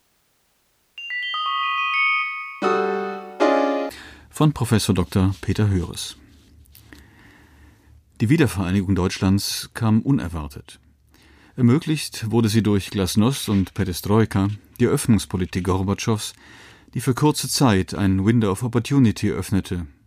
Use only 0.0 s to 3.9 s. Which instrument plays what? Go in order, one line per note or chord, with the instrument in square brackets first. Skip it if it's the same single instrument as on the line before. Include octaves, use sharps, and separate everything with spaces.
[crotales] F7
B6
G7
D#6
C#6
D#7
D#7
C#7
D7
[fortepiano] G3 F#4 A4 D#6
C#4 D4 F4 G#4 D5 D#5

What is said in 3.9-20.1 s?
Von Professor Dr. Peter Höres. Die Wiedervereinigung Deutschlands kam unerwartet. Ermöglicht wurde sie durch Glasnost und Perestroika, die Öffnungspolitik Gorbatschows, die für kurze Zeit ein Window of Opportunity öffnete,